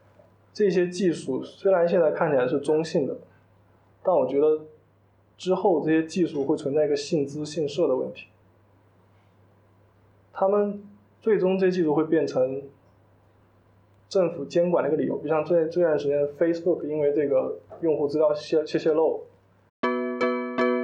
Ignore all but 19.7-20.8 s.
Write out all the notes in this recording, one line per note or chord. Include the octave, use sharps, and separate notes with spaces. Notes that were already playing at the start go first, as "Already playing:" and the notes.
B3 F#4 B4
B3 F#4 B4
B3 F#4 B4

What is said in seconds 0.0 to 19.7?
这些技术虽然现在看起来是中性的，但我觉得之后这些技术会存在一个信资信社的问题。他们最终这些技术会变成 政府监管的一个理由，比如像这这段时间 Facebook 因为这个用户资料泄泄泄露，